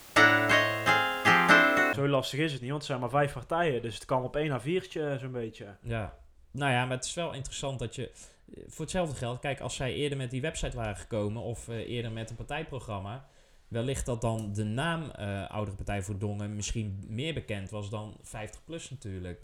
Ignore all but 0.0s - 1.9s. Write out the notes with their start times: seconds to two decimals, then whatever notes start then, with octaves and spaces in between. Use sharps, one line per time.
0.16 A2 D4 E4 A4 F#5 A#5
0.49 C5 C#5 D#5
0.86 C4 G#4 F5
1.25 F3 C4 G4 G#4
1.48 C4 D4 E4 A4 C5
1.77 F#4